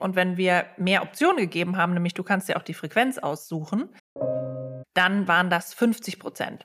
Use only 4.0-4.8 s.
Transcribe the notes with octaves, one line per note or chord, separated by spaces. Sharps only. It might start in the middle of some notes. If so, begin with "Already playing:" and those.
C#5
C3 C5 D#5